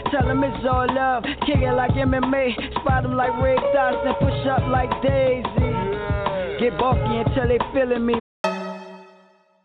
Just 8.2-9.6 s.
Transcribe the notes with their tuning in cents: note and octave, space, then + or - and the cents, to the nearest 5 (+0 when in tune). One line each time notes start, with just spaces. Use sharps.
F#3 +35 D#5 +45 A5 +0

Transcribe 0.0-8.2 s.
Tell them it's all love, kick it like MMA. Spot them like Ray Dawson, push up like Daisy. Get bulky until they feeling me.